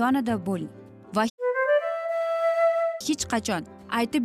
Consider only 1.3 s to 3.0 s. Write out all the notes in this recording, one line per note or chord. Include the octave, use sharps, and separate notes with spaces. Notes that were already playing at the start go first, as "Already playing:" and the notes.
B4
C5
D5
E5
E5